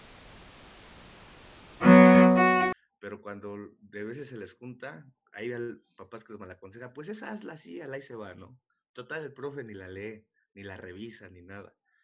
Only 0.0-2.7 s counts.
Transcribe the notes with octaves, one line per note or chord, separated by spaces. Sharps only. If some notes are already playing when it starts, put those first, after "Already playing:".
F#3 B3
F#4